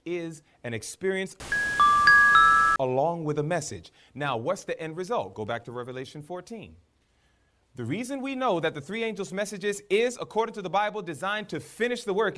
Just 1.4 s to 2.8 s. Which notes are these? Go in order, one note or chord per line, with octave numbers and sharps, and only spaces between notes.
G#6
D6
G#6
E6